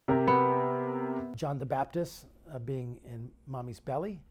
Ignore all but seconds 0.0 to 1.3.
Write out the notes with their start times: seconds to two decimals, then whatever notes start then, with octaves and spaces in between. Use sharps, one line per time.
0.08 C3 G4 A#4
0.27 B3